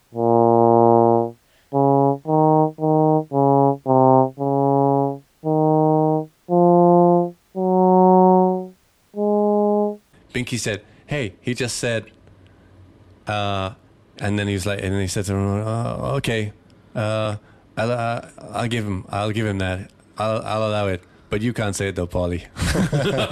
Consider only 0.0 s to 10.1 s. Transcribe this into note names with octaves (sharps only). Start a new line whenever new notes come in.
A#2
C#3
D#3
D#3
C#3
C3
C#3
D#3
F3
F#3
G#3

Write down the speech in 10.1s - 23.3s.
Binky said, "Hey, he just said," uh, and then he was like, and then he said to him, uh, "Okay, uh, I'll, uh, I'll give him, I'll give him that, I'll, I'll allow it." But you can't say it though, Polly. and